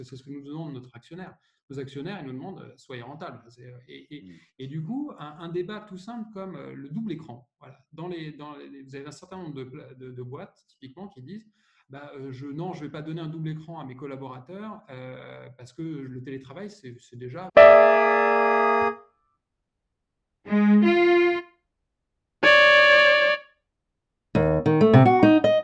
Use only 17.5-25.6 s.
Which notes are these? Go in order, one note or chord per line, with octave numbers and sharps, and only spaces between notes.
A#3 G#4 D5 E5 D#6
G#3
F4
C#5 D5
D#2
D#3
A3
C3
F#4
D#4
D#5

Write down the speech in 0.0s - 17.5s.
que c'est ce que nous demande notre actionnaire. Nos actionnaires, ils nous demandent euh, soyez rentable. Euh, et, et, du coup, un, débat tout simple comme euh, le double écran. Voilà. Dans les, dans vous avez un certain nombre de, de, boîtes, typiquement, qui disent bah, je, non, je ne vais pas donner un double écran à mes collaborateurs parce que le télétravail, c'est déjà